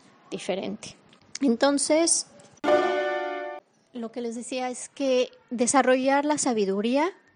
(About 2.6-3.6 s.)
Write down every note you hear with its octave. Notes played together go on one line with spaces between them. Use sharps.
D4 F4 F#4 D5